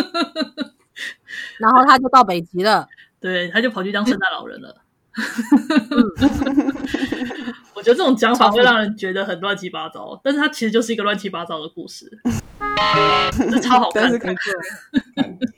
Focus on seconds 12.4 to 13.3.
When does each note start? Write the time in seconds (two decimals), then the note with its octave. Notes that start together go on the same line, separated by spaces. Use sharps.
12.61 C#4 G#4
12.78 A4 D#5 G#5 C6
12.93 D#3 G#4 D5 E6
13.09 F4 C#5 F#5 G5